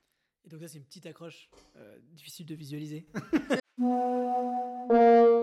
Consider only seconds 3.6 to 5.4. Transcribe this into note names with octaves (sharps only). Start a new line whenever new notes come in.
B3
A#3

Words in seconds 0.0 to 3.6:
Et donc ça c'est une petite accroche euh, difficile de visualiser.